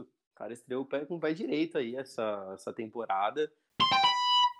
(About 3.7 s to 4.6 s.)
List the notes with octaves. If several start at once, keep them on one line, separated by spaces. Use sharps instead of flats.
C6
G5
B5